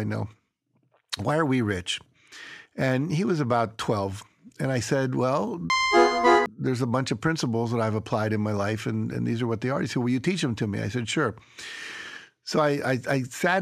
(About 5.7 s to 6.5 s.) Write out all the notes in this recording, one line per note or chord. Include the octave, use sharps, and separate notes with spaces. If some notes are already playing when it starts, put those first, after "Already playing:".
Already playing: C6
B3 F4 G#4
B3 F4 G#4 B5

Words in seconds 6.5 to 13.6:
there's a bunch of principles that I've applied in my life, and, and these are what they are. He said, Will you teach them to me? I said, Sure. So I, I, I, sat